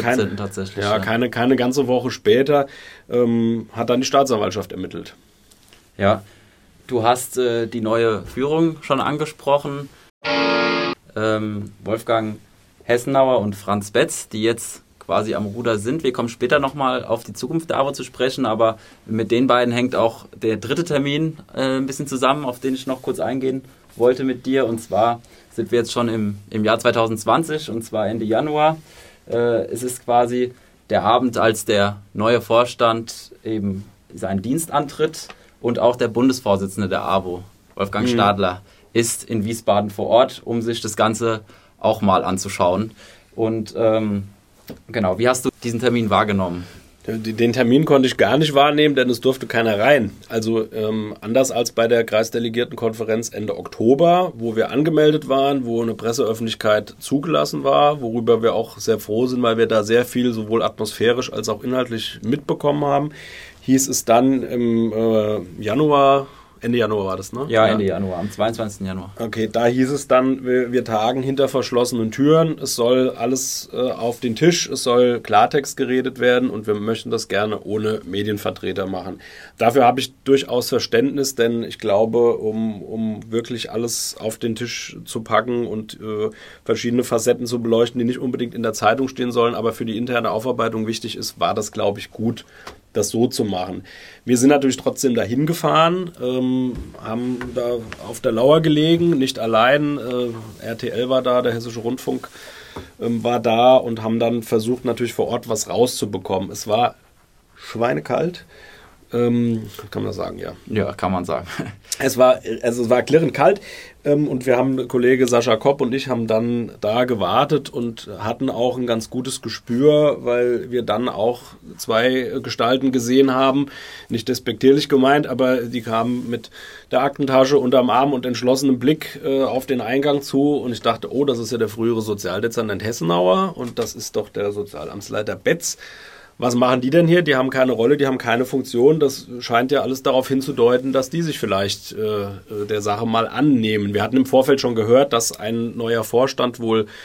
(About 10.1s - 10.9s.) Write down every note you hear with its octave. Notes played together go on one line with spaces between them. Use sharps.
D#2 F3 A#3 C#4 A4 A#4 D5